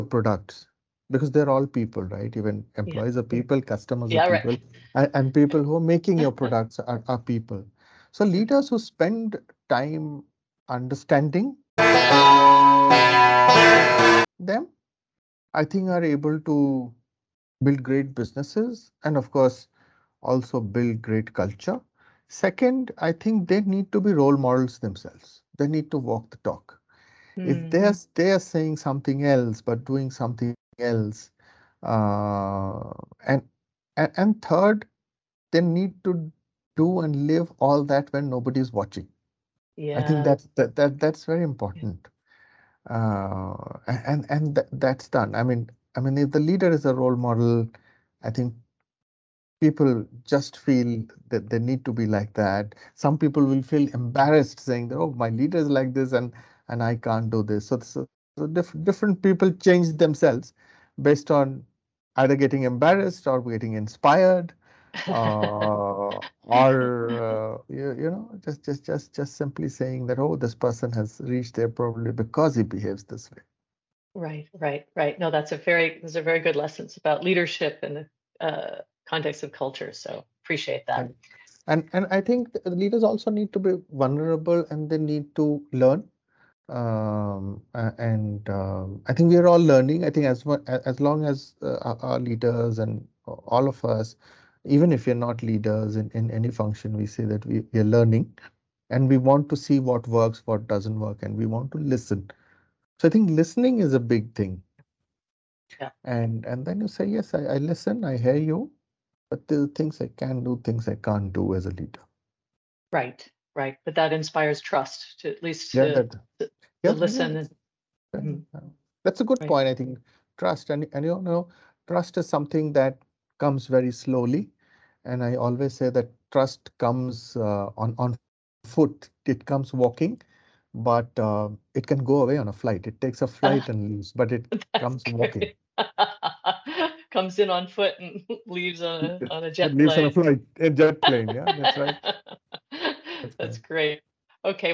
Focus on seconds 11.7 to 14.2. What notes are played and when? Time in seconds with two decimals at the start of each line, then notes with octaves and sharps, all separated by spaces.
11.78 A2 A3
11.94 B2 B3
12.10 C#3 C#4
12.90 B2 B3
13.48 B3
13.55 A2 A3
13.76 B2
13.98 A2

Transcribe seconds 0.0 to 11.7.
products because they're all people right even employees yeah. are people customers yeah, are people right. and, and, people who are making your products are, are people so leaders who spend time understanding